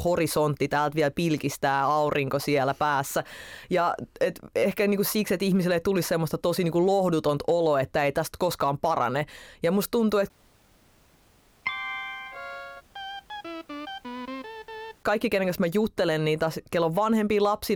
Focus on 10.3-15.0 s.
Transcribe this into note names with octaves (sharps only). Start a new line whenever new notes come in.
G5 C6 D6
C#5 F5
G5
G#5
E4
D4
G5
B3
C4
A4
A4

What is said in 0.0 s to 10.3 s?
horisontti täältä vielä pilkistää, aurinko siellä päässä. Ja et ehkä niin kuin siksi, että ihmisille tulisi semmoista tosi niin kuin lohdutonta olo, että ei tästä koskaan parane. Ja musta tuntuu, että